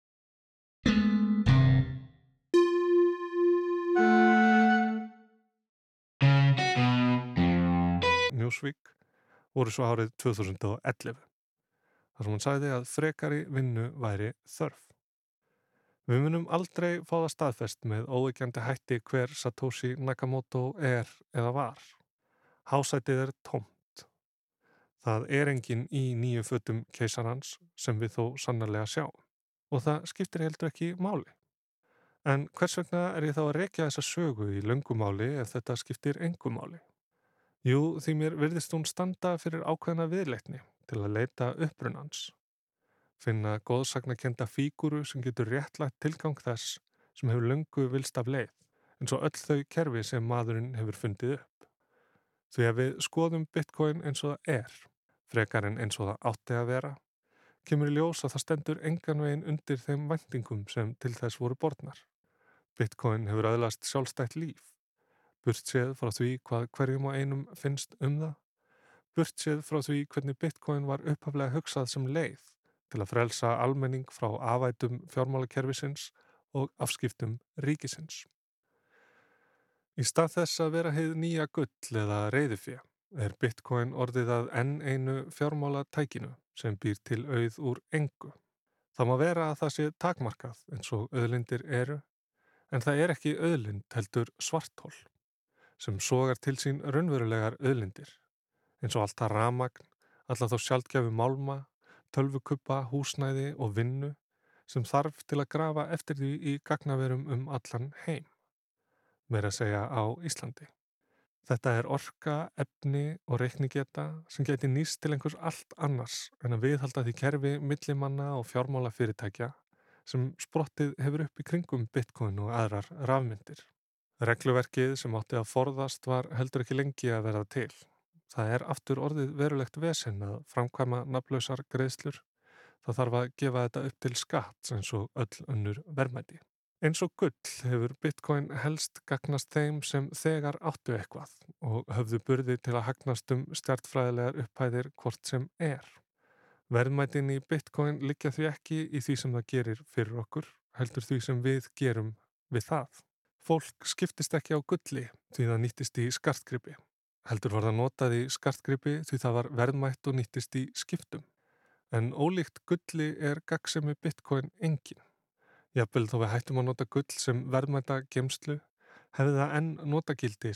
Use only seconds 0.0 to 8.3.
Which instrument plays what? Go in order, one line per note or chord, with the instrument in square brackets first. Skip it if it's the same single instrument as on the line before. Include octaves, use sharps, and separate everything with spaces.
[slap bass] G#3 A3 B3
D#1 G2 C3
[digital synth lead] F4
[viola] A3 [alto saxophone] F#5
[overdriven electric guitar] C#3
F#4
B2
F2
B4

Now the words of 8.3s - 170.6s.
Newsweek, voru svo árið 2011. Þar sem hann sagði að frekari vinnu væri þörf. Við munum aldrei fá það staðfest með óeikjandi hætti hver Satoshi Nakamoto er eða var. Hásætið er tómt. Það er engin í nýju fötum keisarhans sem við þó sannarlega sjá og það skiptir heldur ekki máli. En hvers vegna er ég þá að rekja þessa sögu í löngumáli ef þetta skiptir engumáli? Jú, því mér verðist hún standa fyrir ákveðna viðleikni til að leita upprunans finna góðsagnakenda fíguru sem getur réttlægt tilgang þess sem hefur löngu vilst af leið, eins og öll þau kerfi sem maðurinn hefur fundið upp. Því að við skoðum bitcoin eins og það er, frekar en eins og það átti að vera, kemur í ljós að það stendur engan veginn undir þeim vendingum sem til þess voru borðnar. Bitcoin hefur aðlast sjálfstætt líf, burt séð frá því hvað hverjum og einum finnst um það, burt séð frá því hvernig bitcoin var upphaflega hugsað sem leið til að frelsa almenning frá afætum fjármálakerfisins og afskiptum ríkisins. Í stað þess að vera heið nýja gull eða reyðufjö er bitcoin orðið að enn einu fjármála tækinu sem býr til auð úr engu. Það má vera að það sé takmarkað eins og auðlindir eru, en það er ekki auðlind heldur svartól sem sogar til sín raunverulegar auðlindir, eins og alltaf ramagn, alltaf þá sjálfgefi málma tölvukuppa, húsnæði og vinnu sem þarf til að grafa eftir því í gagnaverum um allan heim, meira að segja á Íslandi. Þetta er orka, efni og reiknigeta sem geti nýst til einhvers allt annars en að viðhalda því kerfi millimanna og fjármála fyrirtækja sem sprottið hefur upp í kringum bitcoin og aðrar rafmyndir. Regluverkið sem átti að forðast var heldur ekki lengi að verða til Það er aftur orðið verulegt vesen að framkvæma naflausar greiðslur. Það þarf að gefa þetta upp til skatt eins og öll önnur verðmæti. Eins og gull hefur bitcoin helst gagnast þeim sem þegar áttu eitthvað og höfðu burði til að hagnast um stjartfræðilegar upphæðir hvort sem er. Verðmætin í bitcoin likja því ekki í því sem það gerir fyrir okkur, heldur því sem við gerum við það. Fólk skiptist ekki á gulli því það nýttist í skartgripi Heldur var það notað í skartgripi því það var verðmætt og nýttist í skiptum. En ólíkt gulli er gagsemi bitcoin engin. Jafnvel þó við hættum að nota gull sem verðmæta gemslu hefði það enn notagildi